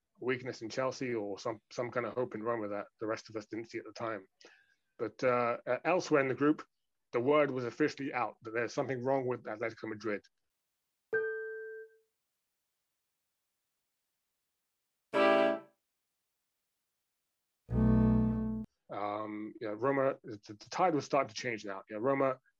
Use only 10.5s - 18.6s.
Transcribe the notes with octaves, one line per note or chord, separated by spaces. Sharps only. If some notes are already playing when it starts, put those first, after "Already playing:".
A4 G6
C#3 G3 A3 E4 G4
B1 A3